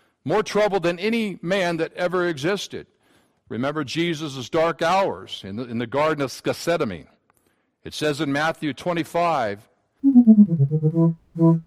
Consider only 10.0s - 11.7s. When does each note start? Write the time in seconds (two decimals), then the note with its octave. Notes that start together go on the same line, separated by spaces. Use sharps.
10.04 C#4
10.14 B3
10.26 A3
10.36 G#3
10.47 E3
10.58 C#3
10.70 D#3
10.81 D#3
10.92 E3
11.36 E3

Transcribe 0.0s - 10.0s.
more troubled than any man that ever existed. Remember Jesus' dark hours in the, in the Garden of Gethsemane. It says in Matthew 25,